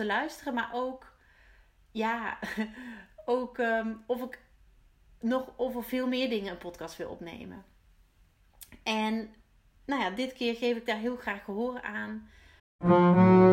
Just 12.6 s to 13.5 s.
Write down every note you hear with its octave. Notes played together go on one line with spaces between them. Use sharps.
F3
A2 F#3